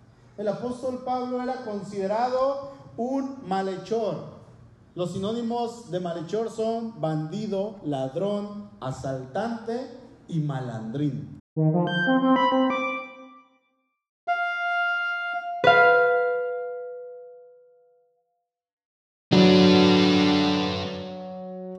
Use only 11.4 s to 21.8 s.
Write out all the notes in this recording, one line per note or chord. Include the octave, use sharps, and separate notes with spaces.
D#3
F3
G6
C4
C4
B5
C4
D6
F5
B4 F5
D3 F#3 D4 B4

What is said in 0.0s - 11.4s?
El apóstol Pablo era considerado un malhechor. Los sinónimos de malhechor son bandido, ladrón, asaltante y malandrín.